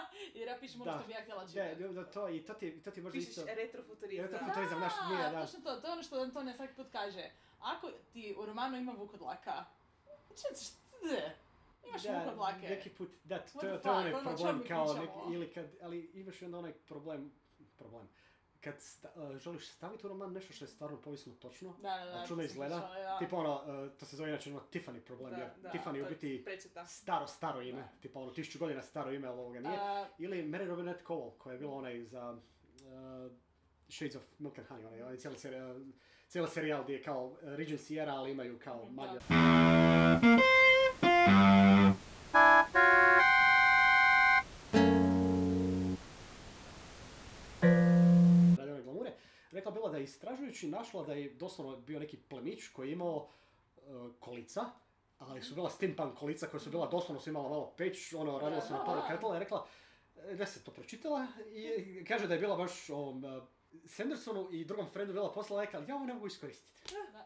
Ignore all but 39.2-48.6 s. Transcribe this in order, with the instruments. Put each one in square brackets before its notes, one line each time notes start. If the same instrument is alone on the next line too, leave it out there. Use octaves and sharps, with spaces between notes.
[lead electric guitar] E2
A#3
C5
F4
G2
[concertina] D4 E4 G#5
F4 F#4 C#5
F#5 G5 C6
[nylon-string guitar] F#2 A3 A#3 C#4
[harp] F3 B4 D5 G#6 A#6 B6